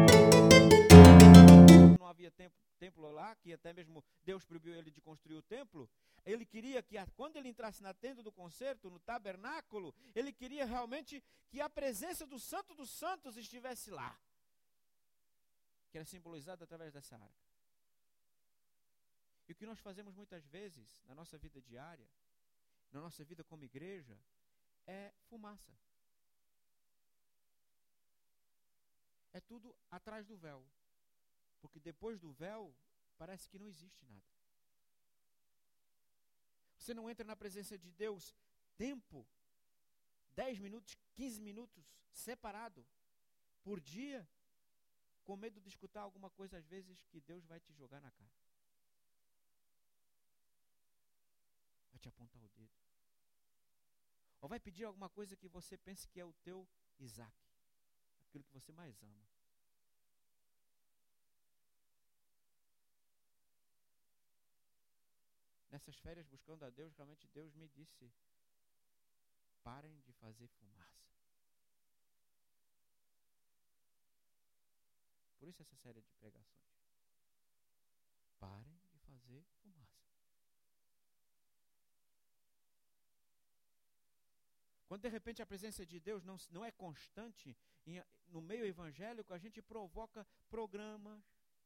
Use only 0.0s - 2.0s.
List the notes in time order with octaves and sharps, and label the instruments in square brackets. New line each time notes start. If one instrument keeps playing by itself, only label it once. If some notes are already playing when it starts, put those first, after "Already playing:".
Already playing: [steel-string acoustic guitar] A2 E3
B4
A4
B4
C5
A4
F2 D3 F3 G#4
C4
A3
C4
D4
E4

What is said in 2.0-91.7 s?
Não havia templo, templo lá, que até mesmo Deus proibiu ele de construir o templo. Ele queria que, quando ele entrasse na tenda do concerto, no tabernáculo, ele queria realmente que a presença do Santo dos Santos estivesse lá. Que era simbolizada através dessa arca. E o que nós fazemos muitas vezes na nossa vida diária, na nossa vida como igreja, é fumaça. é tudo atrás do véu. Porque depois do véu, parece que não existe nada. Você não entra na presença de Deus tempo, 10 minutos, 15 minutos, separado, por dia, com medo de escutar alguma coisa, às vezes, que Deus vai te jogar na cara. Vai te apontar o dedo. Ou vai pedir alguma coisa que você pense que é o teu Isaac aquilo que você mais ama. Nessas férias, buscando a Deus, realmente Deus me disse: parem de fazer fumaça. Por isso essa série de pregações. Parem de fazer fumaça. Quando de repente a presença de Deus não, não é constante em, no meio evangélico, a gente provoca programas,